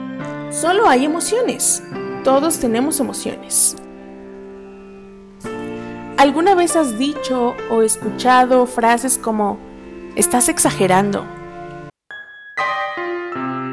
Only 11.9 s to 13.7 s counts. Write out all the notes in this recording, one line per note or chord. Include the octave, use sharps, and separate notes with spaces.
G#6
D5 G5 C6 D#6 A#6 B6
F4
C3 E6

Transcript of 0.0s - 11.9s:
Solo hay emociones. Todos tenemos emociones. ¿Alguna vez has dicho o escuchado frases como, estás exagerando?